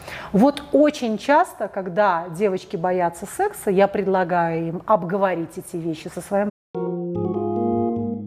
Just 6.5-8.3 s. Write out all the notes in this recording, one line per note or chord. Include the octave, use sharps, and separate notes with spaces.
F3 F#4 A#4
G#2 G#4
F#4
F4 G#4
A#3
G#2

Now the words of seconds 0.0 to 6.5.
Вот очень часто, когда девочки боятся секса, я предлагаю им обговорить эти вещи со своим